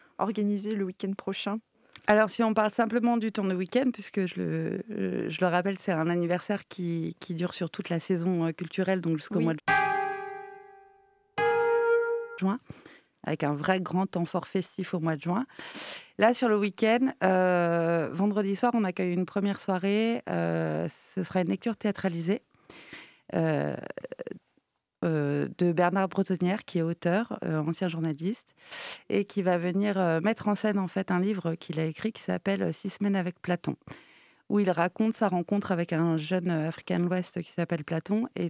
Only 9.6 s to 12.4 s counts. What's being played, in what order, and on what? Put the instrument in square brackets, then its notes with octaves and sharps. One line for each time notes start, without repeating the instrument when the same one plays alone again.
[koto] G4 G#4
[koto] G#4 [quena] A#4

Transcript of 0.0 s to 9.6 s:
organisé le week-end prochain? Alors, si on parle simplement du temps de week-end, puisque je le, je le rappelle, c'est un anniversaire qui, qui, dure sur toute la saison culturelle, donc jusqu'au mois de